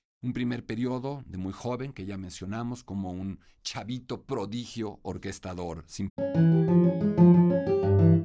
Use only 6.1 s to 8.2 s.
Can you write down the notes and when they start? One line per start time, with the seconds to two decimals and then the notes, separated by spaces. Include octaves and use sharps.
6.18 C#4
6.34 E3
6.52 G4
6.68 F3
6.84 C#4
7.01 G#3
7.18 F3
7.34 F3
7.50 C#4
7.67 G4
7.83 G2
7.99 E3